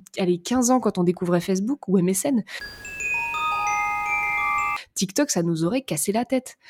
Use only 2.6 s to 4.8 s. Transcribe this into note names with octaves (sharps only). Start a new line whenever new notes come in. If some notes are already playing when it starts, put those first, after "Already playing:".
G#6
E7
D#7
A#5
D#6
G#5
C7
D7
C7
D6
E7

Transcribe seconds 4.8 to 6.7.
TikTok, ça nous aurait cassé la tête.